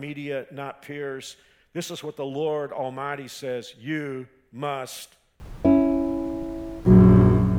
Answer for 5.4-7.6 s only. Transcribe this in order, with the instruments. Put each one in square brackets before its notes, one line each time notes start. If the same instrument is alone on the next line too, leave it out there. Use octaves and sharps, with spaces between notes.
[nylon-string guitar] C#4 E4
[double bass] A#1 F#2 [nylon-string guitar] F#3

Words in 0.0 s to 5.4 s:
media, not peers. This is what the Lord Almighty says. You must